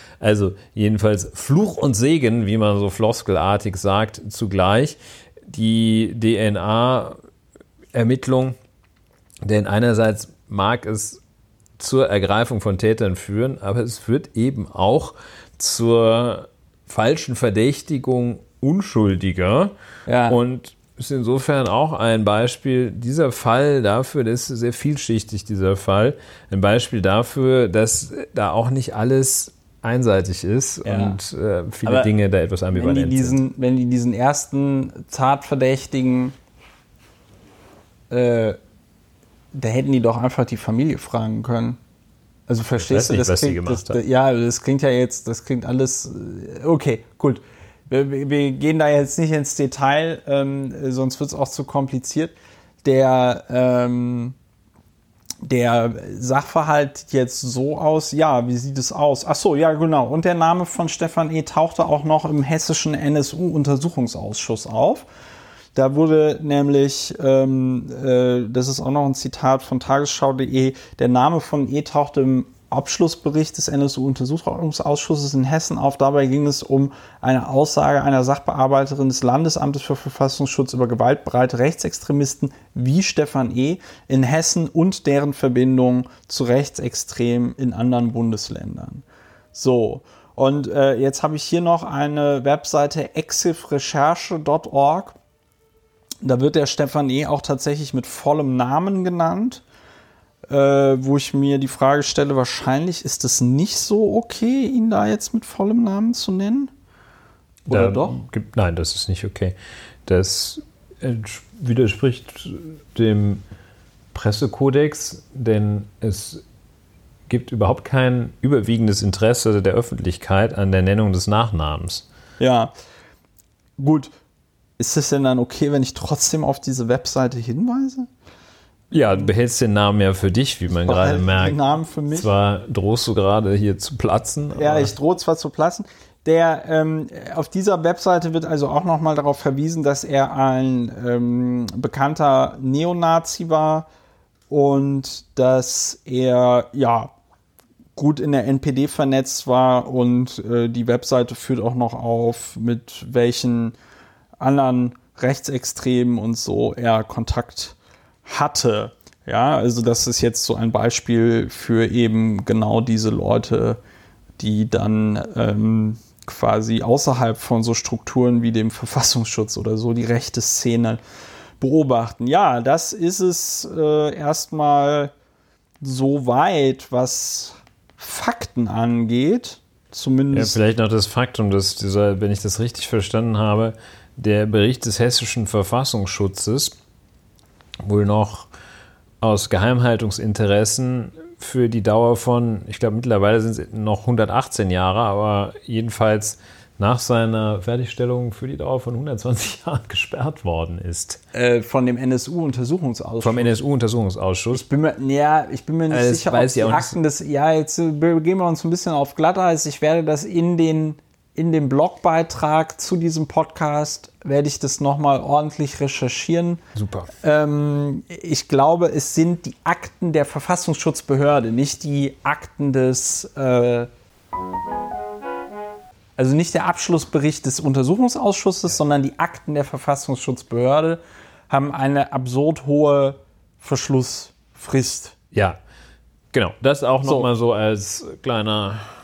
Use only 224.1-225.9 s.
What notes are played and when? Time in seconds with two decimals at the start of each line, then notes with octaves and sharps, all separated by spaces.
224.33 F#2 B5
224.53 A#5
224.62 F3 G#3 B3
224.71 G#5
224.91 G#3 F#5
225.21 C#4 F4 B4
225.50 G#3